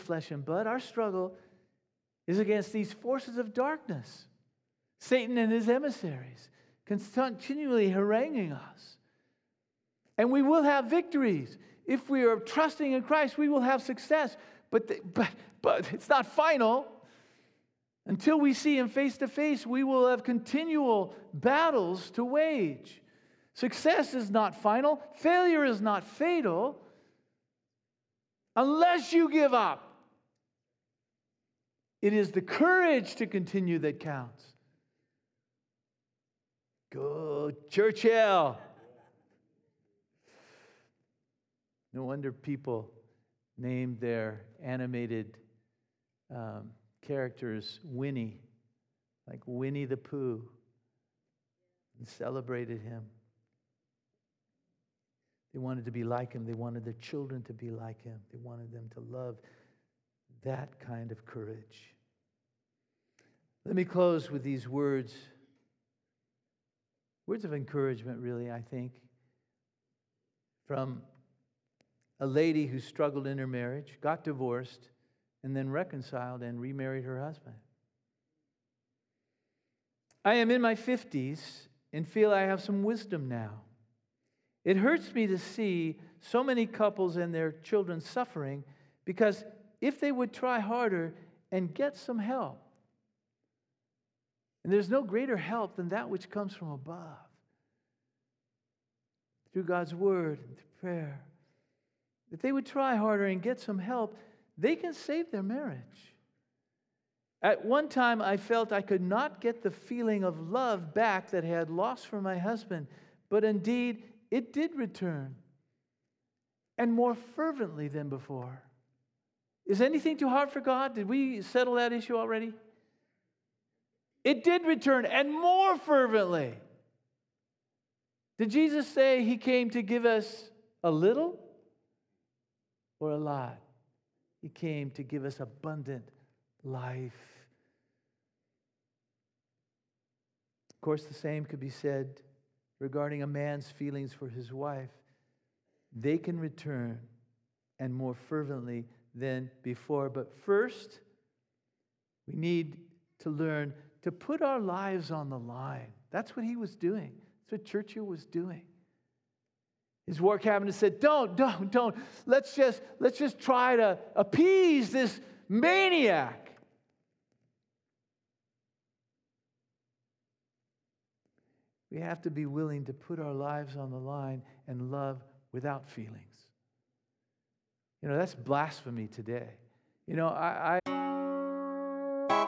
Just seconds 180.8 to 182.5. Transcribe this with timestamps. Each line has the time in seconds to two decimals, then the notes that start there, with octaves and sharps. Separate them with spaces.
180.86 F#3 C#4
182.29 G#3 E4 E5 G5 C#6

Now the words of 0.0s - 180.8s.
flesh and blood. Our struggle is against these forces of darkness, Satan and his emissaries, continually haranguing us. And we will have victories. If we are trusting in Christ, we will have success. But, the, but, but it's not final. Until we see Him face to face, we will have continual battles to wage. Success is not final, failure is not fatal unless you give up. It is the courage to continue that counts. Go, Churchill. No wonder people named their animated um, characters Winnie, like Winnie the Pooh, and celebrated him. They wanted to be like him. They wanted their children to be like him. They wanted them to love that kind of courage. Let me close with these words. Words of encouragement, really, I think, from a lady who struggled in her marriage, got divorced, and then reconciled and remarried her husband. I am in my 50s and feel I have some wisdom now. It hurts me to see so many couples and their children suffering because if they would try harder and get some help, and there's no greater help than that which comes from above through God's word and through prayer. If they would try harder and get some help, they can save their marriage. At one time, I felt I could not get the feeling of love back that I had lost from my husband, but indeed, it did return, and more fervently than before. Is anything too hard for God? Did we settle that issue already? It did return, and more fervently. Did Jesus say he came to give us a little or a lot? He came to give us abundant life. Of course, the same could be said regarding a man's feelings for his wife, they can return and more fervently than before. But first, we need to learn to put our lives on the line. That's what he was doing. That's what Churchill was doing. His war cabinet said, Don't, don't, don't. Let's just, let's just try to appease this maniac. We have to be willing to put our lives on the line and love without feelings. You know, that's blasphemy today. You know, I,